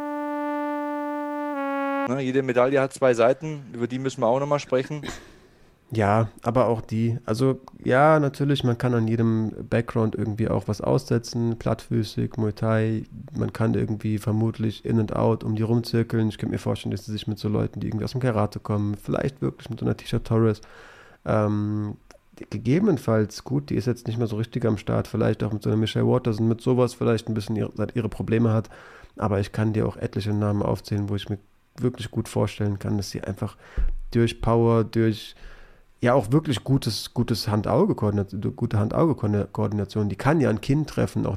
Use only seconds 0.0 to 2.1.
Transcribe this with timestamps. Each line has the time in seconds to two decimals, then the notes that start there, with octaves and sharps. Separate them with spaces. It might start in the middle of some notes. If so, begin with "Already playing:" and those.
Already playing: D4
1.54 C#4